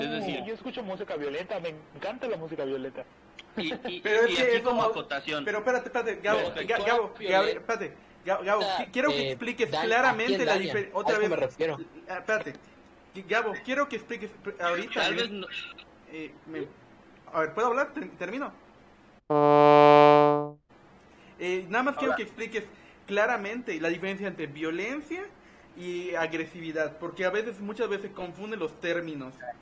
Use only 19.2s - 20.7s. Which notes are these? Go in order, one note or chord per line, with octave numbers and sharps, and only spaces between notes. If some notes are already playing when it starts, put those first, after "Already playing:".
D3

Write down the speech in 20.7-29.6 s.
Eh, nada más quiero que expliques claramente la diferencia entre violencia y agresividad, porque a veces, muchas veces confunden los términos.